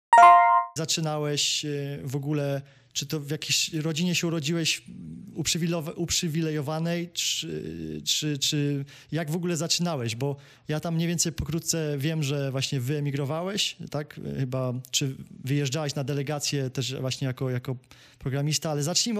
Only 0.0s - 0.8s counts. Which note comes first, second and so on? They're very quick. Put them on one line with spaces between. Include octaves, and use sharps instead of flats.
A#5 F5 C6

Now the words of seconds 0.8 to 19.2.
zaczynałeś w ogóle czy to w jakiejś rodzinie się urodziłeś uprzywilejowanej, czy, czy, czy jak w ogóle zaczynałeś? Bo ja tam mniej więcej pokrótce wiem, że właśnie wyemigrowałeś, tak? Chyba, czy wyjeżdżałeś na delegację też właśnie jako, jako programista, ale zacznijmy